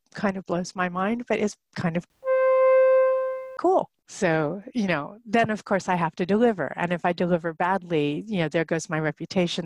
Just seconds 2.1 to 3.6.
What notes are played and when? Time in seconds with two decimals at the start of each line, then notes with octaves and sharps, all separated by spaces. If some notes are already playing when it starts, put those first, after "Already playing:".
2.25 C5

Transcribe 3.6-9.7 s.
cool. So, you know, then of course I have to deliver. And if I deliver badly, you know, there goes my reputation,